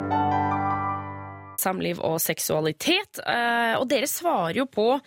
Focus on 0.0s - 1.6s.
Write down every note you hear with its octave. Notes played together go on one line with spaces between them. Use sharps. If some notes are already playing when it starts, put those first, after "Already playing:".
Already playing: G2 D3 G3
F#5 A5
G5 B5
B5 D6
B5 D6